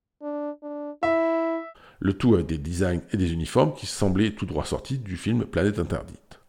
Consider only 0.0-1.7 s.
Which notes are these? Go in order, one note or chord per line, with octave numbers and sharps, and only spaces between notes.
D4
D4
E4 E5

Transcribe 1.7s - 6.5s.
Le tout avec des designs et des uniformes qui semblaient tout droit sortis du film Planète Interdite.